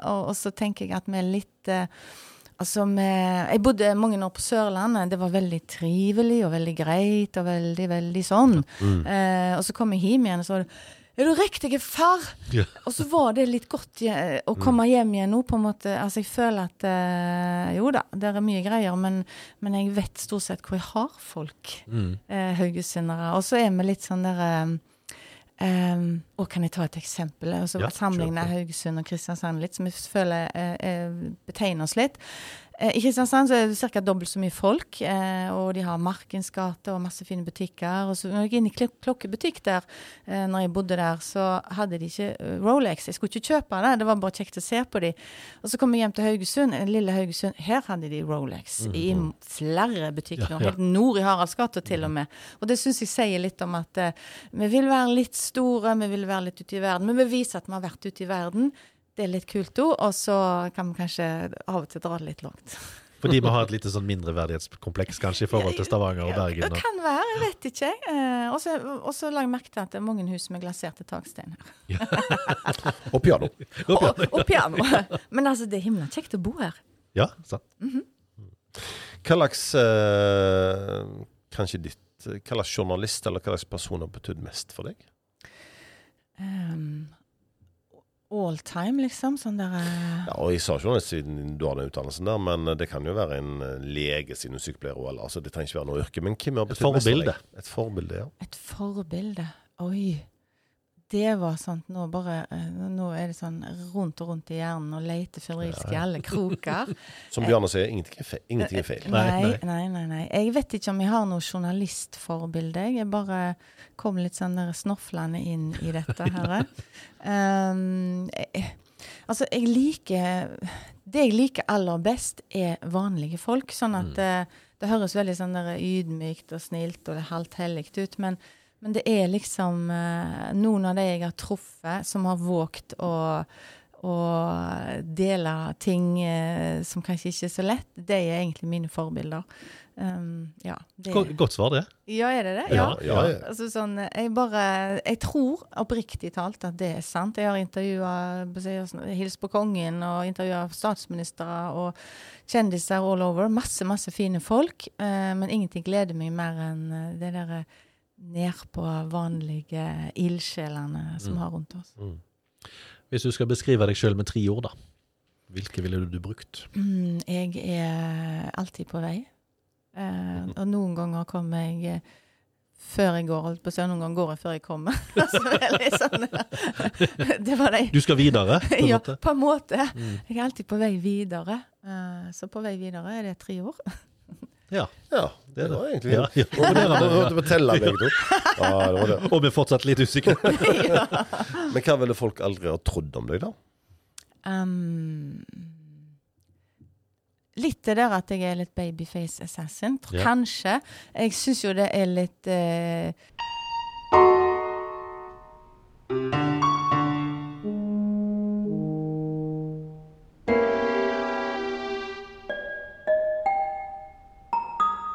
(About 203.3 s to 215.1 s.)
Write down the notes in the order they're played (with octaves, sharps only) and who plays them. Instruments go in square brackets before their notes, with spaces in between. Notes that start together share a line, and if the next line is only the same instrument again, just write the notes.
[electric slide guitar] A#5
[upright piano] F#4 A4 D#5 A#5 C6 C#6
C3
D3
C#6
D3
[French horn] G#3
D#3
[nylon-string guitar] A#3 [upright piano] B3 C7 [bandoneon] C#4 E4 [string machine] G4
[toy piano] D5
D#5
G5
A#5
D#6